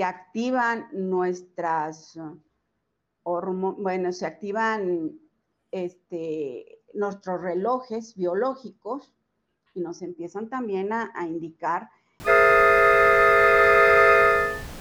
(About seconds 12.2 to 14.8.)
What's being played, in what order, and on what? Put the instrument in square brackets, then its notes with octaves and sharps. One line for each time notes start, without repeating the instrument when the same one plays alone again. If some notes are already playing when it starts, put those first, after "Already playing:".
[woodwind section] G#4 A#4 C5 E5 A5 D#6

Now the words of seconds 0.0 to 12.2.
activan nuestras hormonas, bueno, se activan este, nuestros relojes biológicos y nos empiezan también a, indicar